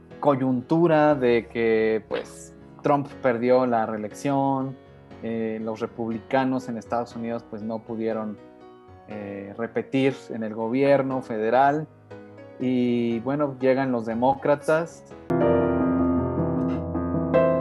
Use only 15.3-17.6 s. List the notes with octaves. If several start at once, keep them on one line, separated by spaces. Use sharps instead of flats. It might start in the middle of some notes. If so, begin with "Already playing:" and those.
Already playing: C3 E3 F4
F2 A#4 D5
F2
F2
F2
C3
E3
F2
F2
F2
E3
E3 C5 E5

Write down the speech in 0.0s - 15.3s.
coyuntura de que pues Trump perdió la reelección, eh, los republicanos en Estados Unidos pues no pudieron eh, repetir en el gobierno federal y bueno, llegan los demócratas